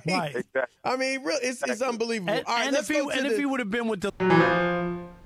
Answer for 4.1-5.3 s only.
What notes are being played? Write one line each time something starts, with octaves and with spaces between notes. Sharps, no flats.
F#3
E3
F3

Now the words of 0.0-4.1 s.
Right. Exactly. I mean, really, it's, it's unbelievable. And, All right, and if he and the, if he would have been with the